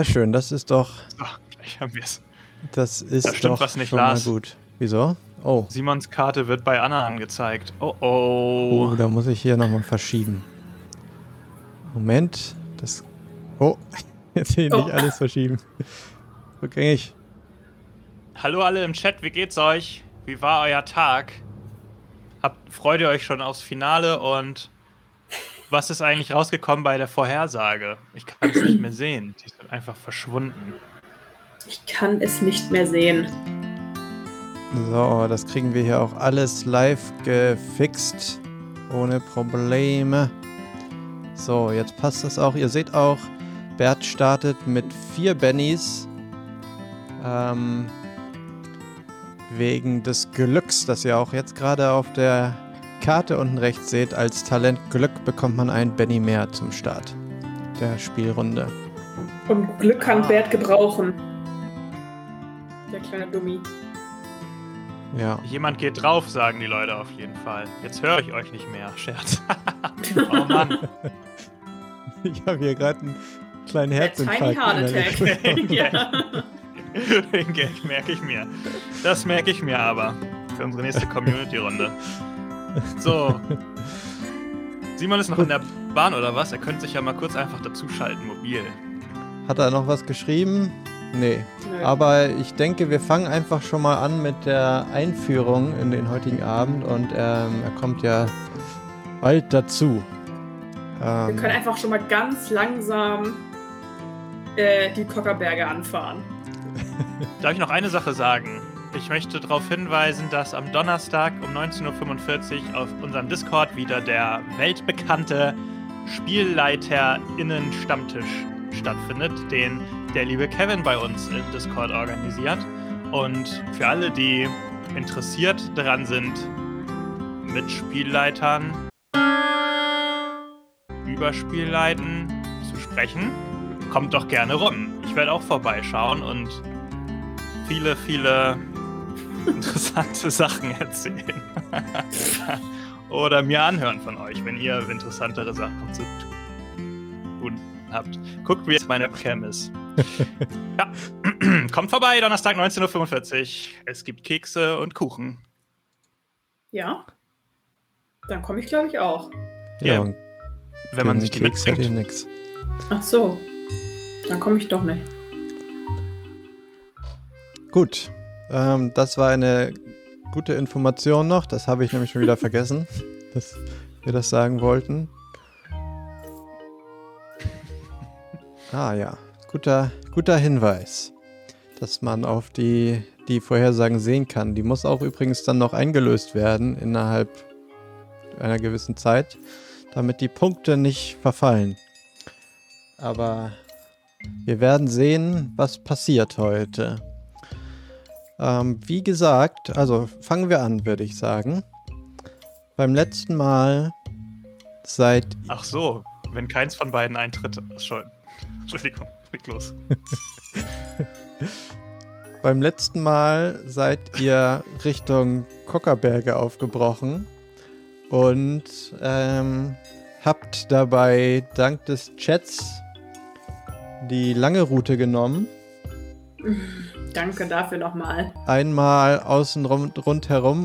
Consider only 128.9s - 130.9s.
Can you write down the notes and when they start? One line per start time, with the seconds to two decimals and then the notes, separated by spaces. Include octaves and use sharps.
129.14 C#4 D4